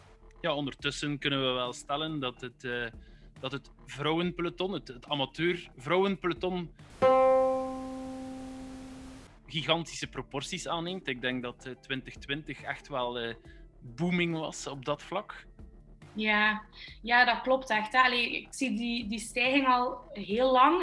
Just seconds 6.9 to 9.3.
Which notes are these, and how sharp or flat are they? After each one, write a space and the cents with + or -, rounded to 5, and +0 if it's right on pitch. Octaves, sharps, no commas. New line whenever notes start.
C4 +0